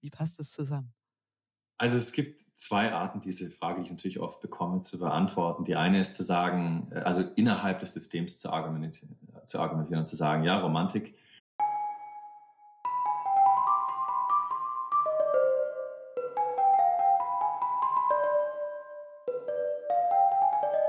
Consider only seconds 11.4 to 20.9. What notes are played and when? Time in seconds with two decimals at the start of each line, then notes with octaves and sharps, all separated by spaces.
11.60 G#5
12.85 B5
13.06 G#5
13.26 G5
13.37 G5
13.46 B5
13.57 C6
13.67 D6
13.89 C6
14.08 B5
14.30 D6
14.51 C6
14.92 D6
15.06 D#5
15.20 D5
15.34 C5
16.17 B4
16.37 G#5
16.58 G5
16.73 G5
16.79 F5
16.99 G5
17.20 B5
17.41 G#5
17.62 B5
17.82 C6
17.97 B5
18.10 D5
18.24 D5
19.28 B4
19.48 D5
19.90 F5
20.11 G5
20.32 G5
20.42 G#5
20.53 G#5
20.63 D5
20.74 D#5